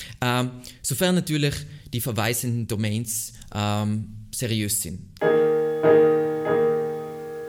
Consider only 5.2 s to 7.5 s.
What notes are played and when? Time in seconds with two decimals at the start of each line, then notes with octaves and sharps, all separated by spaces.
5.21 D#3 A#3 D#4 G#4
5.83 D#3 A#3 D#4 G#4
6.45 D#3 A#3 D#4 G#4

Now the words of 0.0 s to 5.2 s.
ähm, sofern natürlich die verweisenden Domains ähm, seriös sind.